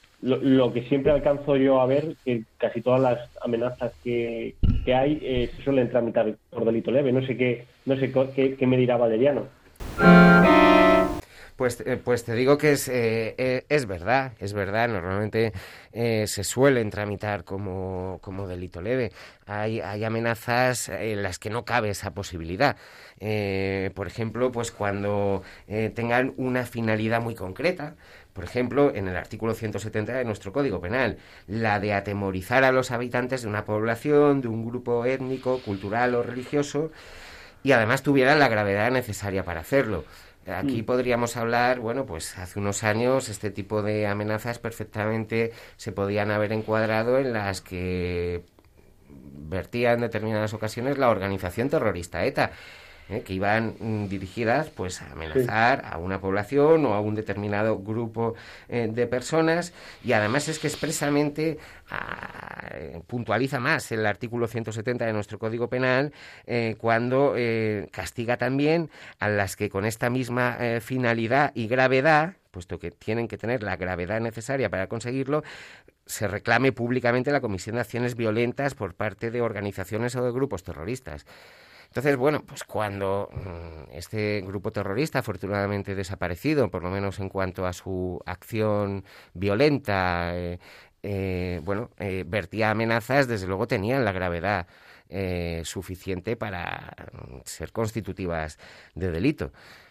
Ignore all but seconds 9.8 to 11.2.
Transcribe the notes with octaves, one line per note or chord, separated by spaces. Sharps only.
C#3 F3 A3 G5 F6
F#3 D4 D#4 F4 E5